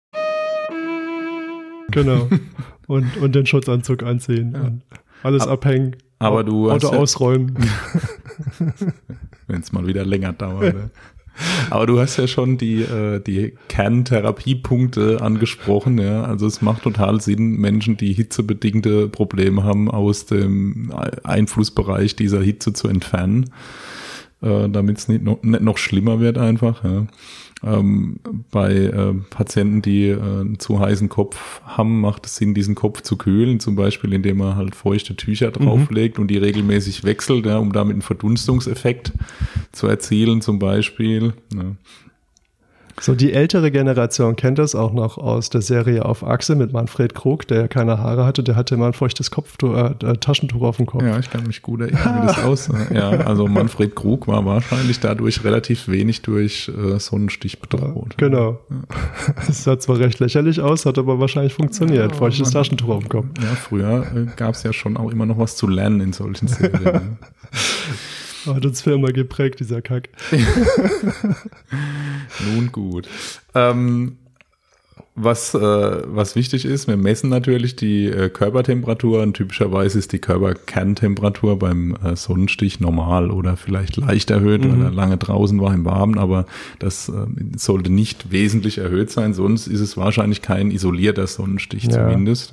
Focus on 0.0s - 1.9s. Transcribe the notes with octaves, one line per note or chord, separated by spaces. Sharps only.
D#5
E4